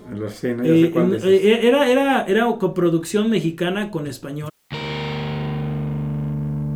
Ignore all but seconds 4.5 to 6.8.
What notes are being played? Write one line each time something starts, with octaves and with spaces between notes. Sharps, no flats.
D2 A#4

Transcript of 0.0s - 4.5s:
No, ya eh, sé cuál dices. eh, era, era, era coproducción mexicana con española.